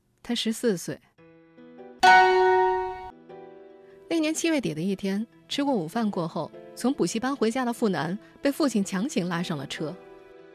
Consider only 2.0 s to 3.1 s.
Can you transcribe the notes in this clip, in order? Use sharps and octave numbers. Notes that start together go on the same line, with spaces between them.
F#4 A#5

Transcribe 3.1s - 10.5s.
那年七月底的一天，吃过午饭过后。从补习班回家的傅南被父亲强行拉上了车。